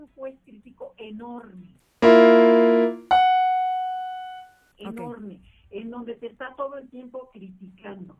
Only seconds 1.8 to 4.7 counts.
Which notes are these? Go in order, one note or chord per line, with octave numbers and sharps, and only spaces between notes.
A#3 E4 F4
F#5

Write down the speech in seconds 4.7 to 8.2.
enorme, en donde te está todo el tiempo criticando.